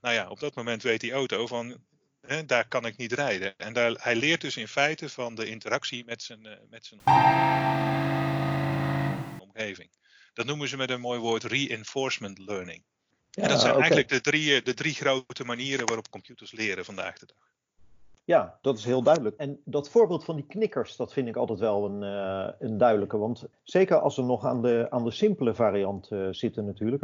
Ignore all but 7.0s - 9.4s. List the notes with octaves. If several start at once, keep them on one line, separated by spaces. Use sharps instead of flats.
C#3 E4 G5 A5 A#5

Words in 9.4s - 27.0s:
omgeving. Dat noemen ze met een mooi woord reinforcement learning. Ja, en dat zijn okay. eigenlijk de drie, de drie grote manieren waarop computers leren vandaag de dag. Ja, dat is heel duidelijk. En dat voorbeeld van die knikkers, dat vind ik altijd wel een, uh, een duidelijke. Want zeker als we nog aan de, aan de simpele variant uh, zitten natuurlijk.